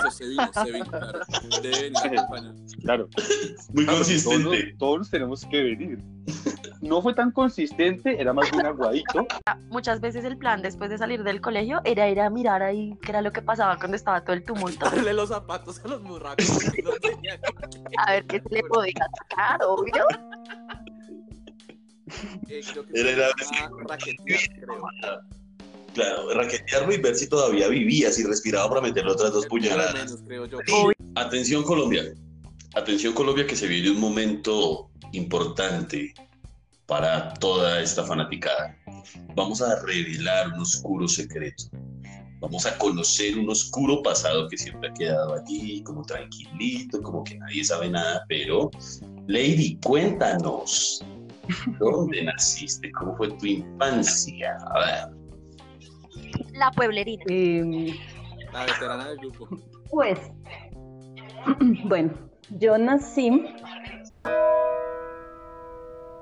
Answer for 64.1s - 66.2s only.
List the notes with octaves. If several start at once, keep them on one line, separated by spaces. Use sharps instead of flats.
E4 B4 D#5